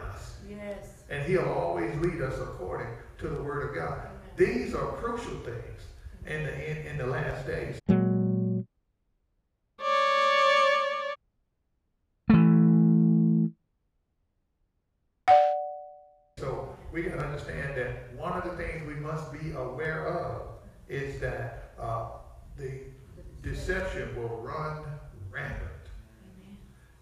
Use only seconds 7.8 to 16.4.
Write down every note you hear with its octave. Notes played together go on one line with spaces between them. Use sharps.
A#2 F#3 G#3
C#5 D5
E3 A3
D5 F#5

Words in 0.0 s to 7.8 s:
us Yes. and he'll always lead us according to the word of God. These are crucial things in the in, in the last days.